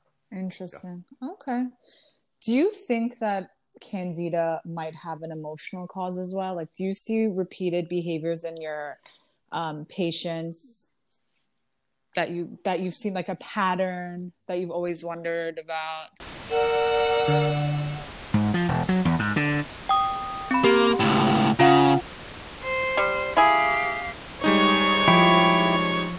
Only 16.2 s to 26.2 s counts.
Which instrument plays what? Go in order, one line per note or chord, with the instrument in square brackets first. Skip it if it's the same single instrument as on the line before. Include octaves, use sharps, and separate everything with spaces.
[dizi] A#4 [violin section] D5 F#5 E6
[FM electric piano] D3
[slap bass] G#2
F3
E1
F#3
E2
G#2
D3
[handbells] G5 D#6
C4 B5
[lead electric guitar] A#3 [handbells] G4
[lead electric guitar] C#2 A2
[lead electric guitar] C#3 [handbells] F4 F5 F#5
[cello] C5
[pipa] G3
[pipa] E4 G#4 [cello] G4 F5
[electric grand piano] G3 G#3 D#4 [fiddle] C#5 C#6
[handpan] F3 [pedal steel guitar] E4 G4